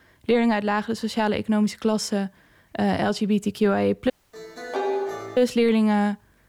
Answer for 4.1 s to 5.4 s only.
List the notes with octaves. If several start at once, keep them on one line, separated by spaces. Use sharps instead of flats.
A3 E4
B3 F4 B4
C#4 G4 G#4
A2 A4 D5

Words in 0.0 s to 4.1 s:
leerlingen uit lagere sociale economische klassen, uh, eh, LGBTQIA